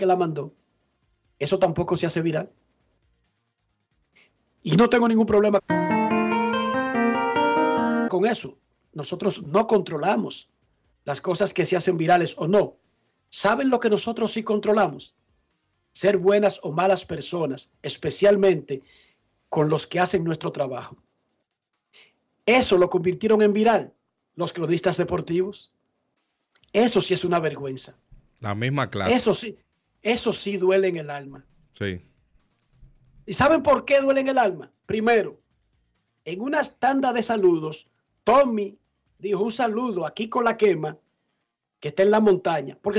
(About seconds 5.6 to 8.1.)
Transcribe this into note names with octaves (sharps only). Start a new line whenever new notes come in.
F3 D#4
A3 A4
A3 F4
A#4
C5
C4
A#3 G4
C4 A#4
D4 A#4
C4 D#4
A#3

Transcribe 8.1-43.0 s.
con eso. Nosotros no controlamos las cosas que se hacen virales o no. ¿Saben lo que nosotros sí controlamos? Ser buenas o malas personas, especialmente con los que hacen nuestro trabajo. Eso lo convirtieron en viral los cronistas deportivos. Eso sí es una vergüenza. La misma clase. Eso sí, eso sí duele en el alma. Sí. ¿Y saben por qué duele en el alma? Primero, en una tanda de saludos, Tommy dijo un saludo aquí con la quema, que está en la montaña, porque